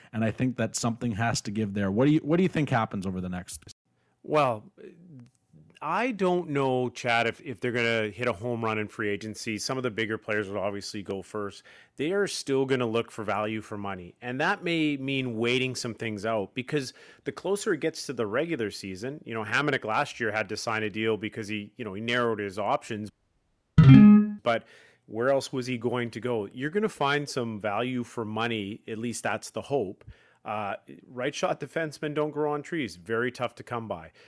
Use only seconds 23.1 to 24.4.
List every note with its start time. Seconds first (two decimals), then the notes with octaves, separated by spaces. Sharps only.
23.78 D#3
23.83 C3
23.89 C4
23.94 G#3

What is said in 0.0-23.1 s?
and I think that something has to give there. What do you what do you think happens over the next? Well, I don't know, Chad, if, if they're going to hit a home run in free agency. Some of the bigger players would obviously go first. They are still going to look for value for money. And that may mean waiting some things out because the closer it gets to the regular season, you know, Hamonic last year had to sign a deal because he, you know, he narrowed his options.